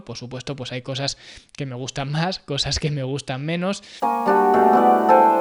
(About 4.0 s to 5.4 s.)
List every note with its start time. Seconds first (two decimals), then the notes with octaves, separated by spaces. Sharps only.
4.02 A#3 G#5 C#6
4.26 G3 D4 F#4
4.54 B2 A3 G#4
4.73 B3 E4 D5
5.09 A4 C5 G5 G#5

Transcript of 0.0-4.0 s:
Por supuesto, pues hay cosas que me gustan más, cosas que me gustan menos.